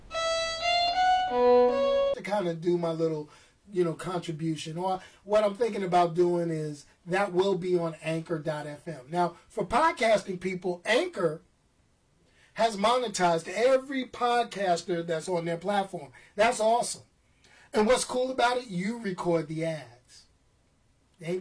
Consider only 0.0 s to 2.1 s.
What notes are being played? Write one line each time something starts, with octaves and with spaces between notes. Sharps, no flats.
E5
F5
F#5
B3
C#5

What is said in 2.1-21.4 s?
to kind of do my little you know, contribution. Or what I'm thinking about doing is that will be on anchor.fm. Now, for podcasting people, Anchor has monetized every podcaster that's on their platform. That's awesome. And what's cool about it, you record the ads. Ain't